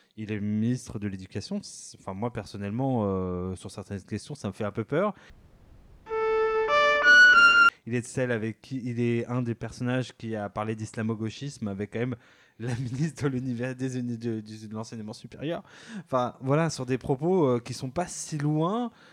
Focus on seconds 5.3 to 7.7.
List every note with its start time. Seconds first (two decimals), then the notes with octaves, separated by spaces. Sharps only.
6.11 A4
6.70 D5
7.04 F#6
7.35 F6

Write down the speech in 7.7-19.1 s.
Il est celle avec qui, il est un des personnages qui a parlé d'islamo-gauchisme avec quand même la ministre de l'univers des de, de l'enseignement supérieur. Enfin, voilà, sur des propos euh, qui sont pas si loin